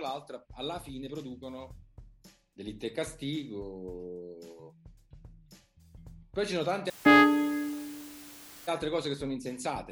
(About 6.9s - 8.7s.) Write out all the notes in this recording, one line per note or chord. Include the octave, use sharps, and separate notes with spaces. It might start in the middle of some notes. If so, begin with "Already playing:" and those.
D4 G#4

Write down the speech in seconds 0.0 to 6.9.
l'altra alla fine producono delitto e castigo. Poi ci sono tante